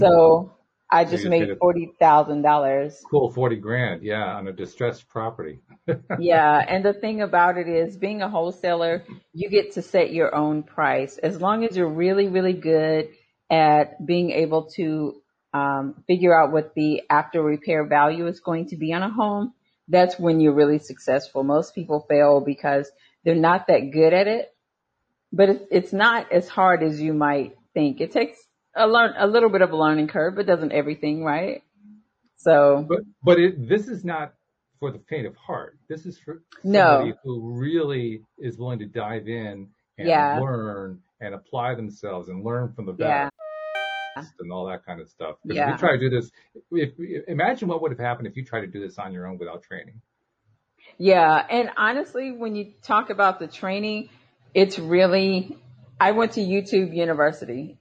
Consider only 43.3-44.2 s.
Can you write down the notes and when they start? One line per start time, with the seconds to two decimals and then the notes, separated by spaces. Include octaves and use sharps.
43.41 D#5
43.75 G5